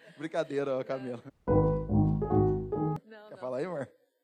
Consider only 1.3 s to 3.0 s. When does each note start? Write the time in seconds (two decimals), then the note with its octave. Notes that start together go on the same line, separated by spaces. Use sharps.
1.47 G#1 G#2 D#3 B4
1.89 G#1 G#2 D#3
2.22 G#4
2.30 G#1 G#2 D#3 F#4
2.72 D#3 G#4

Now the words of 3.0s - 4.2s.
Não, Quer não. falar aí, amor?